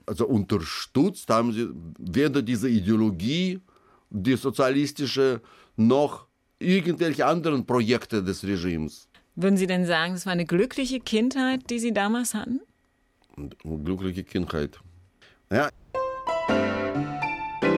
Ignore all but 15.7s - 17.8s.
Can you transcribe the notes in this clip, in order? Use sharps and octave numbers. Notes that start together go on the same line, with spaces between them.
C5
E5 B5
G2 A3 C4 E5 F6 F7
D3
A5 D7
E3 G3 D4 C5 B6 D#7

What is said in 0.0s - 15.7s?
also unterstützt haben sie weder diese Ideologie, die sozialistische, noch irgendwelche anderen Projekte des Regimes. Würden Sie denn sagen, es war eine glückliche Kindheit, die Sie damals hatten? Glückliche Kindheit. Ja,